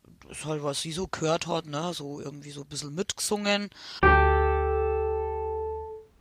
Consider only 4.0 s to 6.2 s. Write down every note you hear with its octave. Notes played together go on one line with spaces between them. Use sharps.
D2 G4 A4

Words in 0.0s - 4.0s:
das halt, was sie so gehört hat, ne, so irgendwie so ein bisschen mitgesungen.